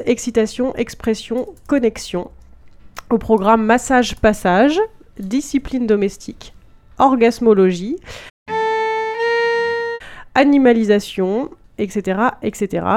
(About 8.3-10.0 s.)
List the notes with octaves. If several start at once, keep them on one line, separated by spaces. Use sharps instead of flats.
A4
A#4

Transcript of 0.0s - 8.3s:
excitation, expression, connexion. Au programme massage-passage, discipline domestique, orgasmologie,